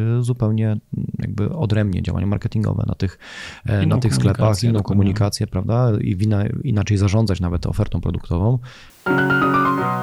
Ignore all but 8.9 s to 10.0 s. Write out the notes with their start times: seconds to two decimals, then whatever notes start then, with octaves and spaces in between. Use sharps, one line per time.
9.06 C#3 F#3 F6
9.18 F#6
9.30 F6
9.42 C#3 F#3 D#6
9.54 D6
9.65 C6
9.78 B2 F#3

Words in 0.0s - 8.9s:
zupełnie jakby odrębnie działania marketingowe na tych, e, na tych sklepach, inną komunikację, prawda? I wina, inaczej zarządzać nawet ofertą produktową